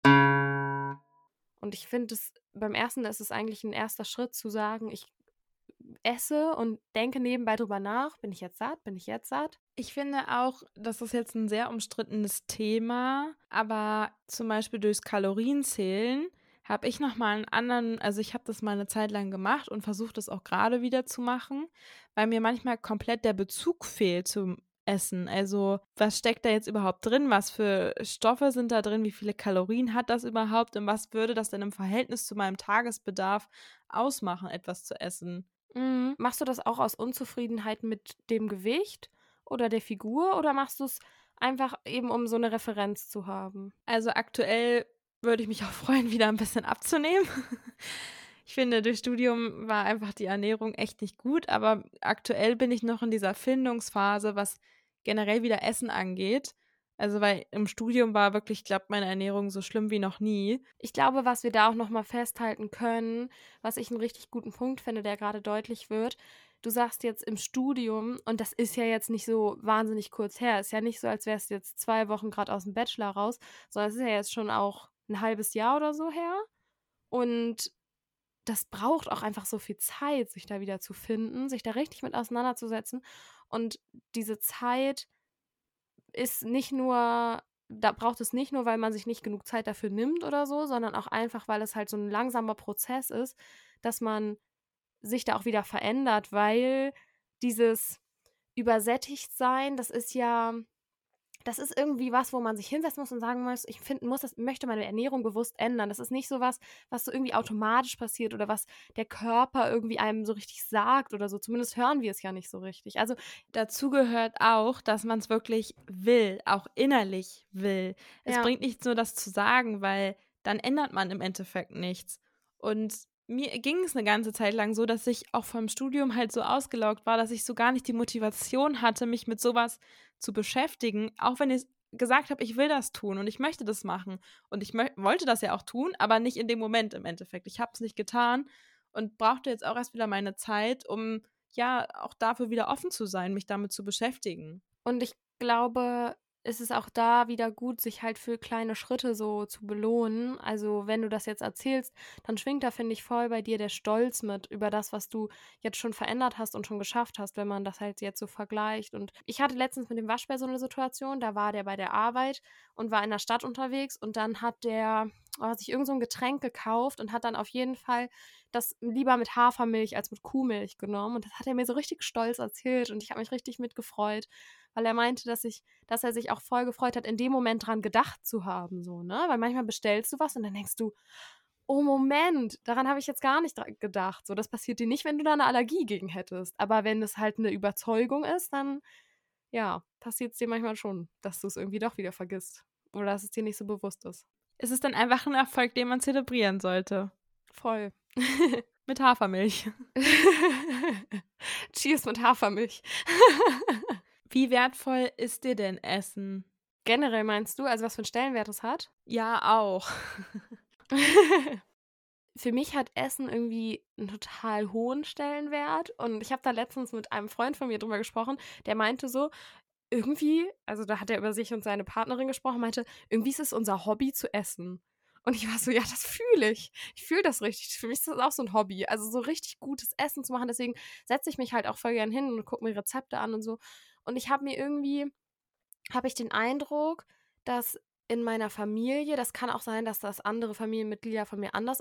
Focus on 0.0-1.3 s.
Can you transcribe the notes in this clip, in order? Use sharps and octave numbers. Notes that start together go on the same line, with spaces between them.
C#3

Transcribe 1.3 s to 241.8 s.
Und ich finde es, beim Essen ist es eigentlich ein erster Schritt zu sagen, ich esse und denke nebenbei drüber nach, bin ich jetzt satt, bin ich jetzt satt? Ich finde auch, das ist jetzt ein sehr umstrittenes Thema, aber zum Beispiel durchs Kalorienzählen habe ich noch mal einen anderen, also ich habe das mal eine Zeit lang gemacht und versucht das auch gerade wieder zu machen, weil mir manchmal komplett der Bezug fehlt zum Essen. Also, was steckt da jetzt überhaupt drin? Was für Stoffe sind da drin? Wie viele Kalorien hat das überhaupt? Und was würde das denn im Verhältnis zu meinem Tagesbedarf ausmachen, etwas zu essen? Mhm. Machst du das auch aus Unzufriedenheit mit dem Gewicht oder der Figur oder machst du es einfach eben, um so eine Referenz zu haben? Also aktuell würde ich mich auch freuen, wieder ein bisschen abzunehmen. Ich finde, durch Studium war einfach die Ernährung echt nicht gut, aber aktuell bin ich noch in dieser Findungsphase, was generell wieder Essen angeht. Also, weil im Studium war wirklich, glaube meine Ernährung so schlimm wie noch nie. Ich glaube, was wir da auch nochmal festhalten können, was ich einen richtig guten Punkt finde, der gerade deutlich wird. Du sagst jetzt im Studium, und das ist ja jetzt nicht so wahnsinnig kurz her, ist ja nicht so, als wärst du jetzt zwei Wochen gerade aus dem Bachelor raus, sondern es ist ja jetzt schon auch ein halbes Jahr oder so her. Und das braucht auch einfach so viel Zeit, sich da wieder zu finden, sich da richtig mit auseinanderzusetzen. Und diese Zeit ist nicht nur, da braucht es nicht nur, weil man sich nicht genug Zeit dafür nimmt oder so, sondern auch einfach, weil es halt so ein langsamer Prozess ist, dass man sich da auch wieder verändert, weil dieses übersättigt sein, das ist ja, das ist irgendwie was, wo man sich hinsetzen muss und sagen muss, ich finde, muss das, möchte meine Ernährung bewusst ändern. Das ist nicht so was, was so irgendwie automatisch passiert oder was der Körper irgendwie einem so richtig sagt oder so. Zumindest hören wir es ja nicht so richtig. Also dazu gehört auch, dass man es wirklich will, auch innerlich will. Es ja. bringt nichts nur das zu sagen, weil dann ändert man im Endeffekt nichts. Und mir ging es eine ganze Zeit lang so, dass ich auch vom Studium halt so ausgelaugt war, dass ich so gar nicht die Motivation hatte, mich mit sowas zu beschäftigen, auch wenn ich gesagt habe, ich will das tun und ich möchte das machen. Und ich wollte das ja auch tun, aber nicht in dem Moment im Endeffekt. Ich habe es nicht getan und brauchte jetzt auch erst wieder meine Zeit, um ja auch dafür wieder offen zu sein, mich damit zu beschäftigen. Und ich glaube, ist es auch da wieder gut, sich halt für kleine Schritte so zu belohnen. Also wenn du das jetzt erzählst, dann schwingt da, finde ich, voll bei dir der Stolz mit über das, was du jetzt schon verändert hast und schon geschafft hast, wenn man das halt jetzt so vergleicht. Und ich hatte letztens mit dem Waschbär so eine Situation, da war der bei der Arbeit und war in der Stadt unterwegs und dann hat der oh, hat sich irgend so ein Getränk gekauft und hat dann auf jeden Fall das lieber mit Hafermilch als mit Kuhmilch genommen. Und das hat er mir so richtig stolz erzählt und ich habe mich richtig mitgefreut weil er meinte, dass ich, dass er sich auch voll gefreut hat, in dem Moment dran gedacht zu haben, so, ne? Weil manchmal bestellst du was und dann denkst du, oh Moment, daran habe ich jetzt gar nicht gedacht. So, das passiert dir nicht, wenn du da eine Allergie gegen hättest. Aber wenn es halt eine Überzeugung ist, dann, ja, passiert es dir manchmal schon, dass du es irgendwie doch wieder vergisst. Oder dass es dir nicht so bewusst ist. Es ist dann einfach ein Erfolg, den man zelebrieren sollte. Voll. mit Hafermilch. Cheers mit Hafermilch. Wie wertvoll ist dir denn Essen? Generell meinst du, also was für einen Stellenwert es hat? Ja, auch. für mich hat Essen irgendwie einen total hohen Stellenwert. Und ich habe da letztens mit einem Freund von mir drüber gesprochen, der meinte so, irgendwie, also da hat er über sich und seine Partnerin gesprochen, meinte, irgendwie ist es unser Hobby zu essen. Und ich war so, ja, das fühle ich. Ich fühle das richtig. Für mich ist das auch so ein Hobby. Also so richtig gutes Essen zu machen. Deswegen setze ich mich halt auch voll gern hin und gucke mir Rezepte an und so. Und ich habe mir irgendwie, habe ich den Eindruck, dass in meiner Familie, das kann auch sein, dass das andere Familienmitglieder von mir anders